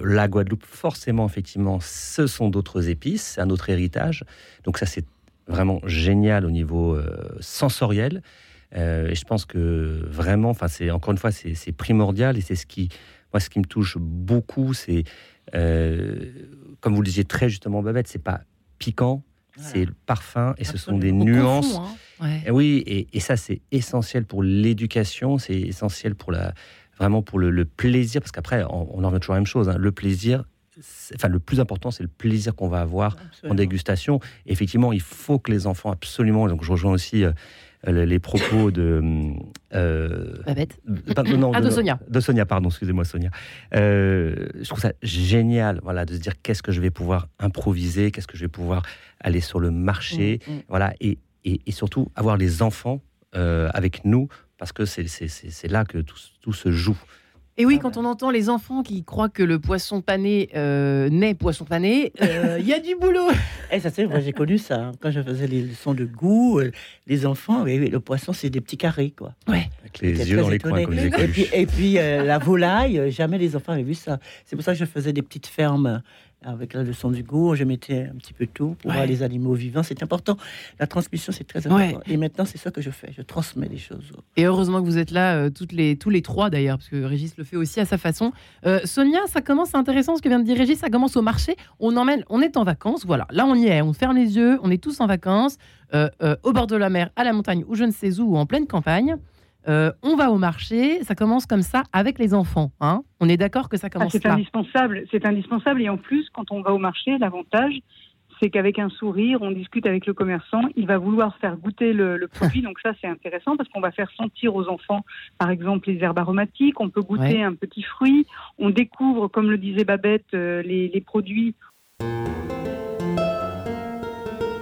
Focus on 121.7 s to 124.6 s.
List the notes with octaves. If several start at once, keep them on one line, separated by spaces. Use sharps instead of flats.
A#2
E2
C4
A3
F3
E5
F#2
A#3
A#4
A3
A#4